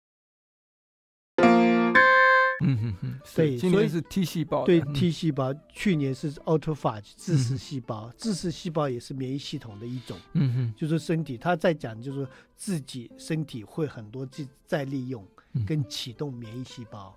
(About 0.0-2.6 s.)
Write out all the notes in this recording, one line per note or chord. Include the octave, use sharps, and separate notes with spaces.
F3 A#3
C5 G#6 A6 C#7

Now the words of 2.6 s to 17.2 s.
嗯哼哼，对，今年是 T 细胞，对 T 细胞，去年是 autophagy 自噬细胞，自噬细胞也是免疫系统的一种。嗯哼，就是身体他在讲，就是自己身体会很多再再利用跟启动免疫细胞。